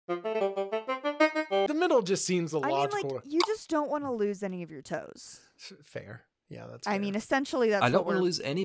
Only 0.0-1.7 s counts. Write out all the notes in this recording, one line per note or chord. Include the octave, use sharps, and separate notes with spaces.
F3
A3
A3
G3
G3
A3
C4
D4
D#4
D#4
G3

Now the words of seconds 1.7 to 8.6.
the middle just seems the I mean, like you just don't want to lose any of your toes. fair. Yeah, that's. I mean, essentially, that's I don't want to lose any